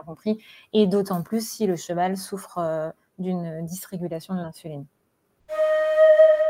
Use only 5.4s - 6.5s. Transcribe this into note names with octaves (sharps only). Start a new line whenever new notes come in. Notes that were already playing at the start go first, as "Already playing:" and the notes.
D#5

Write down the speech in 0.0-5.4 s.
compris, et d'autant plus si le cheval souffre euh, d'une dysrégulation de l'insuline.